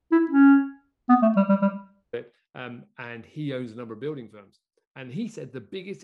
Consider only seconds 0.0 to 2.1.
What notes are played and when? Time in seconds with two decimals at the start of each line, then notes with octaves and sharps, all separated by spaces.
0.12 E4
0.31 C#4
1.09 B3
1.22 A3
1.36 G3
1.49 G3
1.62 G3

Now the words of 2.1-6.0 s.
it, um, and he owns a number of building firms. And he said the biggest